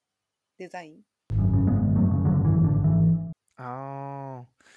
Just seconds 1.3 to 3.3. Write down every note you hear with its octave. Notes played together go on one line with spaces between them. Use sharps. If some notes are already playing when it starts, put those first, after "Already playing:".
Already playing: G#1
F#2
C#3
G#1 G#3 B3
G#1
F#2 F#3 A3
C#3
F#2 D3 F#3
G#1
E3
G#1
D3
G#1
E3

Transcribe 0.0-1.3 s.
デザイン。